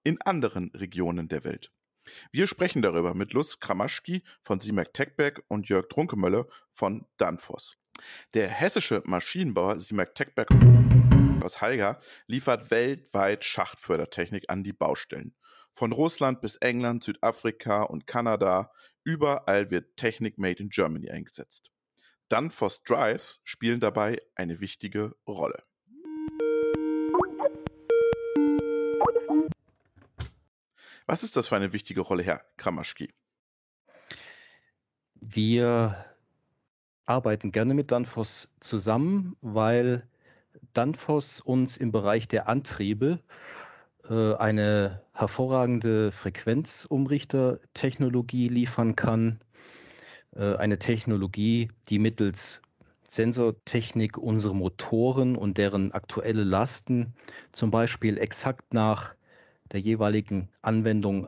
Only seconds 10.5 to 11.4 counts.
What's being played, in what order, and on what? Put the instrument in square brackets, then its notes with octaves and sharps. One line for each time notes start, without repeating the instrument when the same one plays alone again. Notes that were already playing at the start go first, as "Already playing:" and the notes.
[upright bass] C3
B2
C3
C#3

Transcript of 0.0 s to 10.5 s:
in anderen Regionen der Welt. Wir sprechen darüber mit Lutz Kramaschki von Simek Techberg und Jörg Drunkemölle von Danfoss. Der hessische Maschinenbauer Simek Techberg